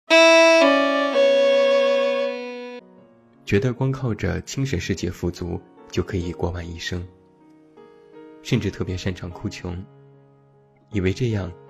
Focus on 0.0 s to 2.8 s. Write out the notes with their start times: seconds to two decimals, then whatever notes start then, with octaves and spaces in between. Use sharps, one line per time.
0.10 E4 E5
0.61 C#4 D5
1.13 B3 C#5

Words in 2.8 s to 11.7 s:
觉得光靠着精神世界富足就可以过完一生，甚至特别擅长哭穷，以为这样